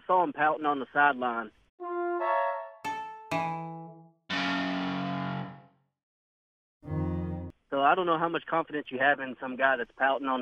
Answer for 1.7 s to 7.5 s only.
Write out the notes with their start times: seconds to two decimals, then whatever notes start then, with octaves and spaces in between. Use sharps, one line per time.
1.82 F4
2.20 C#5 E5 F5 A5 A#5
2.85 A4
3.31 E3
4.30 F#2 C#3
6.85 F2 D#3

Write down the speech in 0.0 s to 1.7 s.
saw him pouting on the sideline.